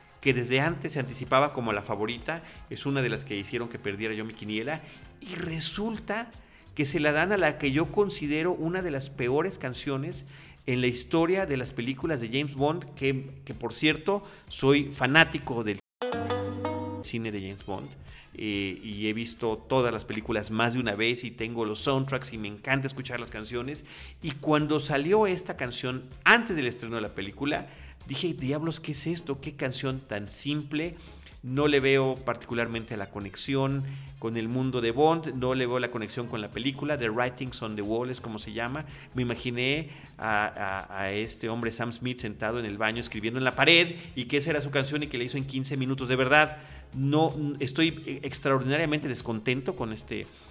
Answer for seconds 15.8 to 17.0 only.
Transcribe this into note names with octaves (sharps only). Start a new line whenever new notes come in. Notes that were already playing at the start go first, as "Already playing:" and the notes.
B3
G2 A#3
B3
B3
D#4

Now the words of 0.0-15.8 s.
que desde antes se anticipaba como la favorita, es una de las que hicieron que perdiera yo mi quiniela, y resulta que se la dan a la que yo considero una de las peores canciones en la historia de las películas de James Bond, que, por cierto soy fanático del